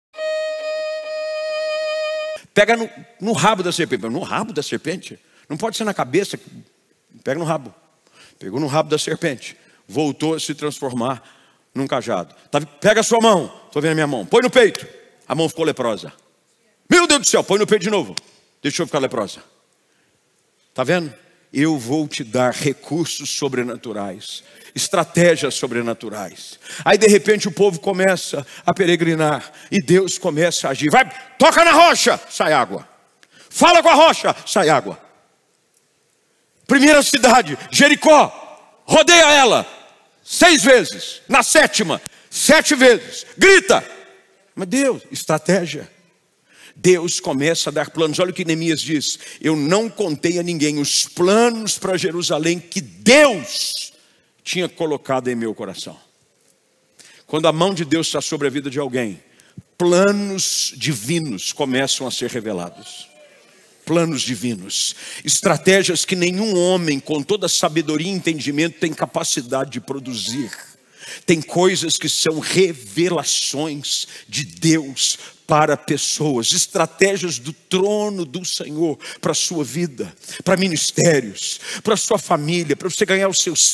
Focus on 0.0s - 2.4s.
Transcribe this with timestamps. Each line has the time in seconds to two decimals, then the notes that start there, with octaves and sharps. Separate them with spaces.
0.17 D#5
0.62 D#5
1.08 D#5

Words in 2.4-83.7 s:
Pega no, no rabo da serpente. No rabo da serpente? Não pode ser na cabeça. Pega no rabo. Pegou no rabo da serpente. Voltou a se transformar num cajado. Tá, pega a sua mão, estou vendo a minha mão, põe no peito. A mão ficou leprosa. Meu Deus do céu, põe no peito de novo. Deixa eu ficar leprosa. Está vendo? Eu vou te dar recursos sobrenaturais, estratégias sobrenaturais. Aí de repente o povo começa a peregrinar e Deus começa a agir. Vai, toca na rocha, sai água. Fala com a rocha, sai água. Primeira cidade, Jericó. Rodeia ela seis vezes. Na sétima, sete vezes. Grita. Mas Deus, estratégia. Deus começa a dar planos. Olha o que Neemias diz: Eu não contei a ninguém os planos para Jerusalém que Deus tinha colocado em meu coração. Quando a mão de Deus está sobre a vida de alguém, planos divinos começam a ser revelados planos divinos, estratégias que nenhum homem, com toda sabedoria e entendimento, tem capacidade de produzir. Tem coisas que são revelações de Deus para pessoas, estratégias do trono do Senhor para a sua vida, para ministérios, para a sua família, para você ganhar os seus